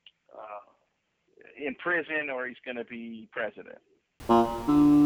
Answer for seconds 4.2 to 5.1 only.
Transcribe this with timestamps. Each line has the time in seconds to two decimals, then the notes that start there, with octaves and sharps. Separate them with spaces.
4.29 A#2
4.68 D3